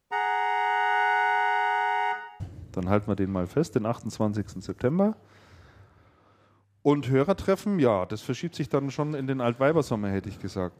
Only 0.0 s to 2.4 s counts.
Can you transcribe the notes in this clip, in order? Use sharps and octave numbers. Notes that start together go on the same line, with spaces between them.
G#4 F#5 A#5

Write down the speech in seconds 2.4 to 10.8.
Dann halten wir den mal fest, den 28. September. Und Hörertreffen, ja, das verschiebt sich dann schon in den Altweibersommer, hätte ich gesagt.